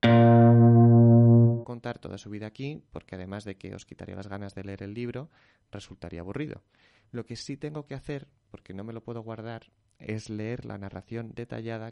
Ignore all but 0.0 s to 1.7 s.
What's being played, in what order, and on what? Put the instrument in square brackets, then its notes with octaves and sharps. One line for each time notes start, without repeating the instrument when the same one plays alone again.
[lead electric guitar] A#2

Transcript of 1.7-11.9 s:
contar toda su vida aquí, porque además de que os quitaría las ganas de leer el libro, resultaría aburrido. Lo que sí tengo que hacer, porque no me lo puedo guardar, es leer la narración detallada